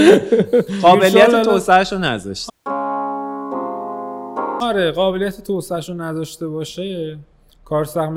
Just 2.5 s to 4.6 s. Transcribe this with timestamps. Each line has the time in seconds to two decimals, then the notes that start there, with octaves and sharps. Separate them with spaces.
2.66 C#3 G#3 C#4
3.51 C3 F3 G#3
4.36 C3 D#3 G#3 C#4